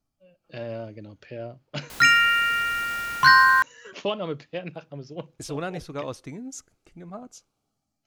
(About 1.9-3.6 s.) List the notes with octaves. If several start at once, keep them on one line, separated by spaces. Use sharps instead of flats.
F6 A#6 D7 F7
C6 F#6 G6 A#6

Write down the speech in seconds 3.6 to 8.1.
Vorname Per, Nachname Sohn. Ist Sona nicht sogar aus Dingens, Kingdom Hearts?